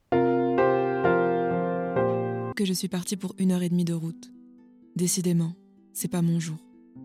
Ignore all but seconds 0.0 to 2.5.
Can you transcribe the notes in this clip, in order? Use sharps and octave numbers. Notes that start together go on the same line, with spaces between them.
C3 F4 A#4
C3 G4 C5
F3 F4 A#4
F3
A#2 G4 C5